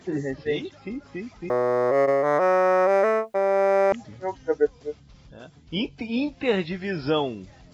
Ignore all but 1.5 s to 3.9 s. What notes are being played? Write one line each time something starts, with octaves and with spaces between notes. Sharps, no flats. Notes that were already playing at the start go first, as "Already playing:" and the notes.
Already playing: B2
C#3
C#3
D3
F#3
G3
A3
G3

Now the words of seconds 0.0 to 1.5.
Sim, sim, sim, sim.